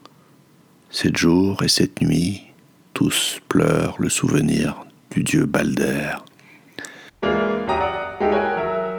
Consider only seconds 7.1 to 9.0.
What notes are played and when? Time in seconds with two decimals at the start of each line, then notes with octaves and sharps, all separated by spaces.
7.22 E3 G#3 A#3 D4 F4
7.67 F#2 F#3 G4 A#5 D#6
7.80 D5 F#5
8.20 G#3 D#4 E4 G4 A4
8.32 F#4 A#4 C#5 G5 G#5
8.56 F#3 A#4 E5